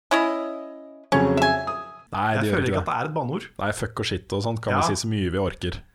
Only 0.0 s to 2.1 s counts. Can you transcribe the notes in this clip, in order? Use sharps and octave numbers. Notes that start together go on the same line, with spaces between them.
C#4 E4 D#5
F2 C#3 F#3 C#4
E5 G#5
D#6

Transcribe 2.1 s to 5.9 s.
Nei, det jeg gjør føler ikke det. at det er et banneord. Nei, fuck og shit og sånt kan Ja. vi si så mye vi orker.